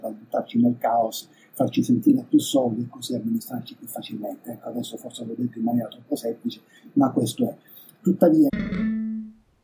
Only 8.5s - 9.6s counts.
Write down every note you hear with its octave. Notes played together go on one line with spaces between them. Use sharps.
G#3
G3
G#3
F#3
A3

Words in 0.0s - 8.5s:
per buttarci nel caos, farci sentire più soldi e così amministrarci più facilmente. Ecco, adesso forse l'ho detto in maniera troppo semplice, ma questo è. Tuttavia